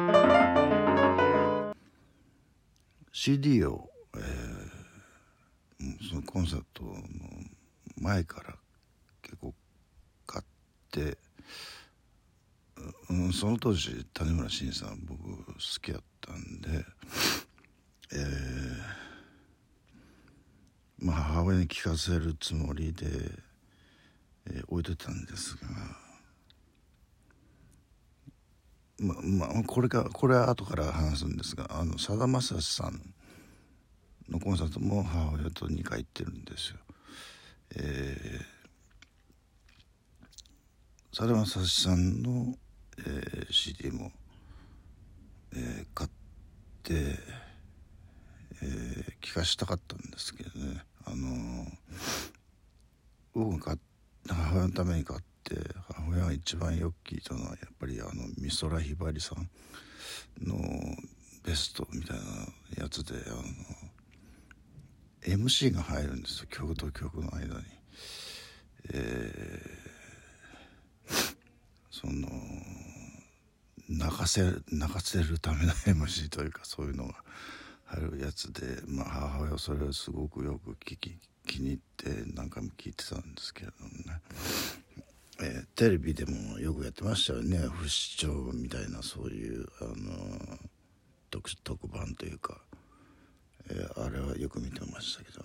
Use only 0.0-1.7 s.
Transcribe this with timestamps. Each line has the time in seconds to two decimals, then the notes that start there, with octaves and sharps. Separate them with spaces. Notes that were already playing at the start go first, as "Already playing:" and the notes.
Already playing: F3
0.08 G#3
0.14 D5
0.23 F2
0.30 D5
0.34 F5
0.40 F2
0.55 D3 D5
0.71 G#3
0.87 F#2
0.97 C#5
1.03 F#2
1.18 D3 B4
1.34 G#3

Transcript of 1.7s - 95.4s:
CD を、えー、そのコンサートの 前から結構買って、うん、その当時谷村新司さん僕好きだったんでえーまあ、母親に聞かせるつもりで、えー、置いてたんですが、ままあ、これかこれは後から話すんですがあのさだまさしさん のコンサートも母親と2回行ってるんですよ。えー、さだまさしさんの、えー、CD も、えー、買って、えー、聞かしたかったんですけどねあの僕が母親のために買って母親が一番よく聞いたのはやっぱりあの美空ひばりさんのベストみたいなやつであの MC が入るんですよ曲と曲の間に。えー、その 泣かせ泣かせるための MC というかそういうのが あるやつで、まあ、母親はそれをすごくよく聞き気に入って何回も聞いてたんですけれどもね、えー、テレビでもよくやってましたよね。不死鳥みたいなそういうあの特特番というか、えー、あれはよく見てましたけど。